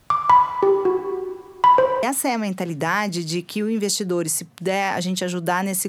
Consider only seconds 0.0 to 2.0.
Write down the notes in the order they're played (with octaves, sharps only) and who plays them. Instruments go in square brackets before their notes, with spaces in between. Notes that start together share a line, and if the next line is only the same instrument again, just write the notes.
[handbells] D6
B5
G4
F#4
B5
C5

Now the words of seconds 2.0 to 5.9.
essa é a mentalidade de que o investidor, se puder a gente ajudar nesse